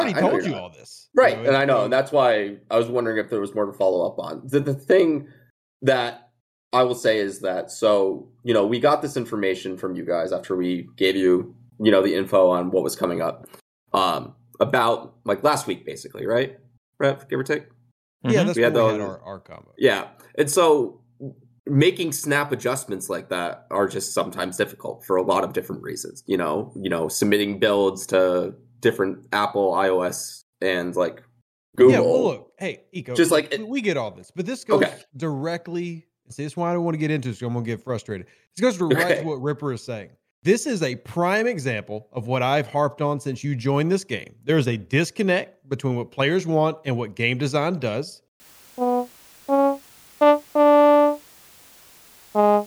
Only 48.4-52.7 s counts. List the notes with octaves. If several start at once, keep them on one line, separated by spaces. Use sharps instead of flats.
B3
C#4
D4
D4
G#3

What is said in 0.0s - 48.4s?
already I know told you're you not. all this. Right, You and I know, and that's why I was wondering if there was more to follow up on. The, the thing that I will say is that so you know we got this information from you guys after we gave you you know the info on what was coming up um about like last week basically right Rev, give or take Yeah, Mhm. that's We had where we had our, our combo. yeah and so making snap adjustments like that are just sometimes difficult for a lot of different reasons you know you know submitting builds to different Apple iOS and like Google Yeah, well, look, hey, Echo, Just like- we- we get all this, but this goes Okay. directly. See, this is why I don't want to get into. it, So I'm gonna get frustrated. This goes direct Okay. to what Ripper is saying. This is a prime example of what I've harped on since you joined this game. There is a disconnect between what players want and what game design does,